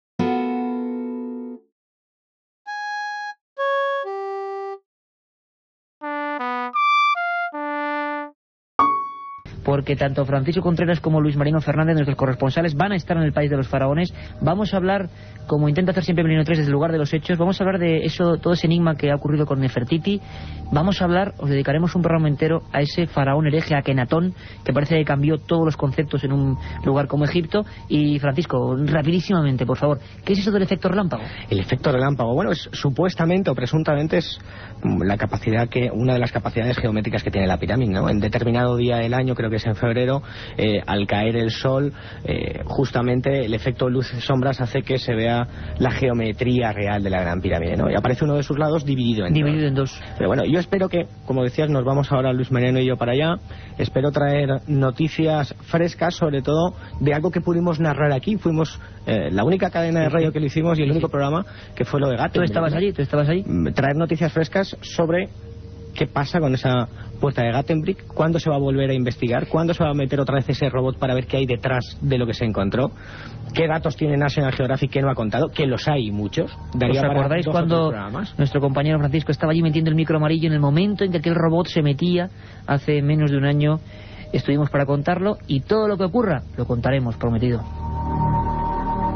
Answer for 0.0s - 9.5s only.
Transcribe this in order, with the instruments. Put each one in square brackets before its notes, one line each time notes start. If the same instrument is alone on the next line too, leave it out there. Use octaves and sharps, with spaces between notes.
[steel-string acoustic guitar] B3 F4 F#4 A4 A#4
[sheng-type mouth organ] G#5
C#5
G4
[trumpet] D4
B3
D6
F5
D4
[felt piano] C#6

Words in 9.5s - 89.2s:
porque tanto Francisco Contreras como Luis Marino Fernández, nuestros corresponsales, van a estar en el país de los faraones. Vamos a hablar, como intenta hacer siempre Milenio 3 desde el lugar de los hechos, vamos a hablar de eso, todo ese enigma que ha ocurrido con Nefertiti. Vamos a hablar, os dedicaremos un programa entero a ese faraón hereje Akenatón, que parece que cambió todos los conceptos en un lugar como Egipto. Y Francisco, rapidísimamente, por favor, ¿qué es eso del efecto relámpago? El efecto relámpago, bueno, es supuestamente o presuntamente es mm, la capacidad que una de las capacidades geométricas que tiene la pirámide, ¿no? En determinado día del año, creo que es en febrero, eh, al caer el sol, eh, justamente el efecto luces y sombras hace que se vea la geometría real de la gran pirámide, ¿no? Y aparece uno de sus lados dividido en Dividido dos. en dos. Pero bueno, yo espero que, como decías, nos vamos ahora Luis Mariano y yo para allá. Espero traer noticias frescas, sobre todo de algo que pudimos narrar aquí. Fuimos eh, la única cadena de radio que lo hicimos y el único programa que fue lo de Gato. ¿Tú estabas allí? ¿Tú estabas allí? Traer noticias frescas sobre qué pasa con esa puerta de Gattenbrick, cuándo se va a volver a investigar, cuándo se va a meter otra vez ese robot para ver qué hay detrás de lo que se encontró, qué datos tiene National Geographic que no ha contado, que los hay muchos. Daría ¿Os acordáis cuando nuestro compañero Francisco estaba allí metiendo el micro amarillo en el momento en que aquel robot se metía hace menos de un año? Estuvimos para contarlo y todo lo que ocurra lo contaremos, prometido.